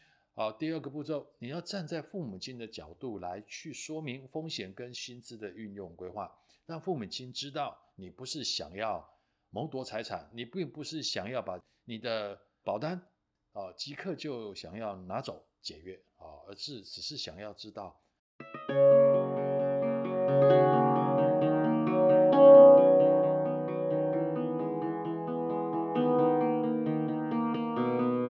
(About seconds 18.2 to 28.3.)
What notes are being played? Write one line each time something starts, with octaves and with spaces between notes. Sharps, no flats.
E5
D#5
C#3 C#5
A#3
F#3
C#3
C#3
A#3
F#3
C#3
G#4
D#3 F#4
A#3
F#3
D#3
D#3
A#3
F#3
D#3
D#3 C#4
B3
F#3
D#3
D#3
B3
F#3
D#3
E3
B3
G#3
E3
E3
B3
G#3
E3
D#3 B3
D#3
A#3
A#3
D#3
D#3
A#3
A#3
B2
B3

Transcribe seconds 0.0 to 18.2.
好，第二个步骤，你要站在父母亲的角度来去说明风险跟薪资的运用规划，让父母亲知道你不是想要谋夺财产，你并不是想要把你的保单啊即刻就想要拿走。解约啊，而是只是想要知道，